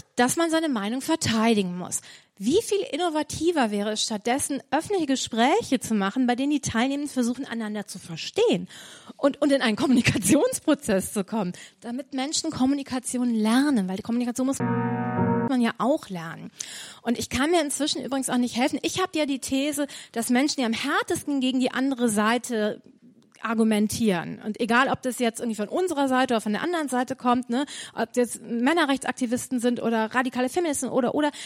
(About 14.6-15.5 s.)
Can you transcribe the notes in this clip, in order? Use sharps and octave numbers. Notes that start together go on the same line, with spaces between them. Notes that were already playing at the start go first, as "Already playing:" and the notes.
Already playing: B2 F#3 A#3
B2 F#3 A#3